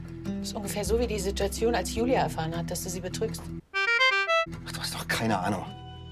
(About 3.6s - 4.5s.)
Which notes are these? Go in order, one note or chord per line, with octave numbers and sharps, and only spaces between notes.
G4
A#4
C5
G4
E5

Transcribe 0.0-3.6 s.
Das ist ungefähr so wie die Situation, als Julia erfahren hat, dass du sie betrügst.